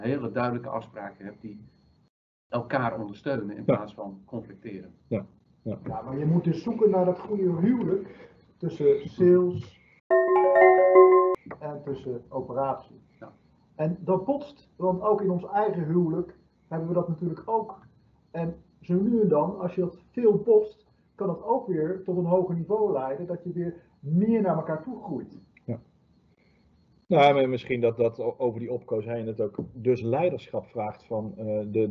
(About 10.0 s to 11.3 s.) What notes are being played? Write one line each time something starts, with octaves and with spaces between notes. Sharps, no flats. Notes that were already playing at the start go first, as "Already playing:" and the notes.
F#4 E5
F#4
G#5
C#5
E5
F#4 F#5
C#5
F#4
F#4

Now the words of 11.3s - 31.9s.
en tussen operatie. Ja. En dat botst, want ook in ons eigen huwelijk hebben we dat natuurlijk ook. En zo nu en dan, als je dat veel botst, kan dat ook weer tot een hoger niveau leiden, dat je weer meer naar elkaar toe groeit. Nou, maar misschien dat dat over die opkoos heen het ook dus leiderschap vraagt van eh, de,